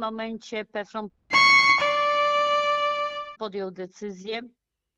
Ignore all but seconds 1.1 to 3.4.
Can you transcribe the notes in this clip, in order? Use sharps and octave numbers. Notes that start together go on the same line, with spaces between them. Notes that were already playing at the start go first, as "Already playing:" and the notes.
C#6 C7
D5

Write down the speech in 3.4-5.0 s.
podjął decyzję,